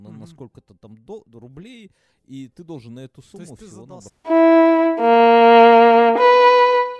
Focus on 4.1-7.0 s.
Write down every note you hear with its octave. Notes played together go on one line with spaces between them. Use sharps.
E4
A#3
B4